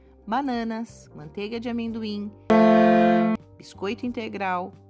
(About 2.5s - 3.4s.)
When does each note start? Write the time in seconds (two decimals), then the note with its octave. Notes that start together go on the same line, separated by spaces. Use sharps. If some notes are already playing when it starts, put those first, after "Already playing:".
Already playing: F3 A3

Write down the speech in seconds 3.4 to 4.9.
biscoito integral,